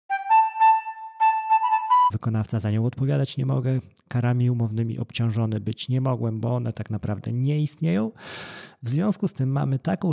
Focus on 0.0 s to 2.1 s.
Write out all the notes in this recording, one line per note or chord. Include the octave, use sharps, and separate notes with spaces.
G5
A5
A5
A5
A5
B5
A5
B5